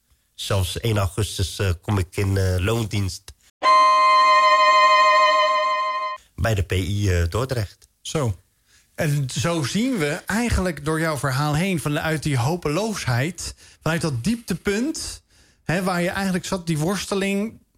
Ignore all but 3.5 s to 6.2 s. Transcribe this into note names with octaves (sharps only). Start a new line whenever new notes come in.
D#5 C6